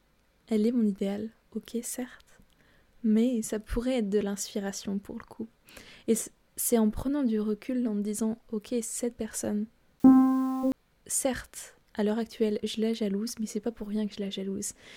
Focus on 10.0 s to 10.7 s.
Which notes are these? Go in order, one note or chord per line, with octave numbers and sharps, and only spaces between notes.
C4